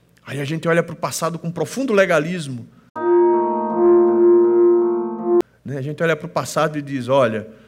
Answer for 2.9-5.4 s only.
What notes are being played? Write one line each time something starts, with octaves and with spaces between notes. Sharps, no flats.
A#2 D#4
A3
F3
A#2
A#2
A3
F3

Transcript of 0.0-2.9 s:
Aí a gente olha para o passado com profundo legalismo.